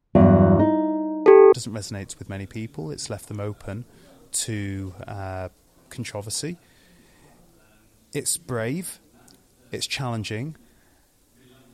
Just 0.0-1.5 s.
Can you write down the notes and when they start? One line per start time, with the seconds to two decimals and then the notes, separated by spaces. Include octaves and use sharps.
0.15 E2 G2 F#3
0.59 D#4
1.26 G4 A4